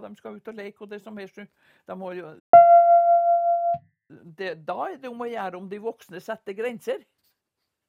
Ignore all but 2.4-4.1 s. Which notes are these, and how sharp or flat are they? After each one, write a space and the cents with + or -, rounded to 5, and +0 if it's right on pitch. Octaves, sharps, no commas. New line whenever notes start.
F5 -30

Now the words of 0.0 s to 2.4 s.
De skal ut og leke og det som helst. De må